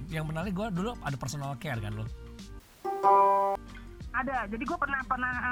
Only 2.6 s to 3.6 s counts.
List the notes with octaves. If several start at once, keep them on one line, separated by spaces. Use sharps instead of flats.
G4
G3 G4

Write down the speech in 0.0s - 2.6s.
Yang menarik gue dulu ada personal care kan lo.